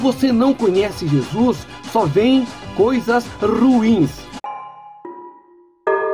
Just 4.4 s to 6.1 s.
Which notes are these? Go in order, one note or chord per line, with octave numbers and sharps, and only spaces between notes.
G#5 C6
F4
F4 G4 A4 D#5 A#5 D6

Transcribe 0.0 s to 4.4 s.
você não conhece Jesus, só vem coisas ruins.